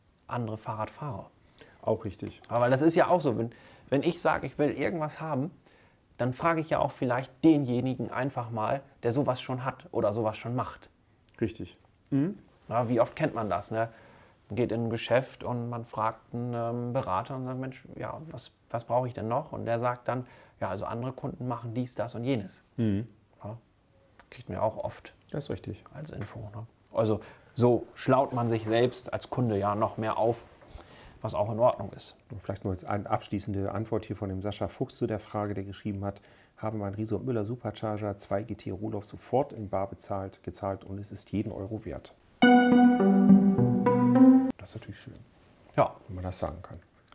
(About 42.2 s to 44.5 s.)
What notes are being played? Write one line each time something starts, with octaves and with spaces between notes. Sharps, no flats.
B3 F#5
B3
G3
G3
B2
B3
C4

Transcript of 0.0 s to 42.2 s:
andere Fahrradfahrer. auch richtig. Aber das ist ja auch so, wenn, wenn ich sage, ich will irgendwas haben, dann frage ich ja auch vielleicht denjenigen einfach mal, der sowas schon hat oder sowas schon macht. Richtig. Ja, wie oft kennt man das? Ne? Man geht in ein Geschäft und man fragt einen ähm, Berater und sagt, Mensch, ja, was, was brauche ich denn noch? Und der sagt dann, ja, also andere Kunden machen dies, das und jenes. Ja, kriegt mir auch oft Das ist richtig. als Info. Ne? Also so schlaut man sich selbst als Kunde ja noch mehr auf, was auch in Ordnung ist. Und vielleicht nur eine abschließende Antwort hier von dem Sascha Fuchs zu der Frage, der geschrieben hat, haben wir einen Riese und Müller Supercharger 2 GT Roloff sofort in Bar bezahlt, gezahlt und es ist jeden Euro wert.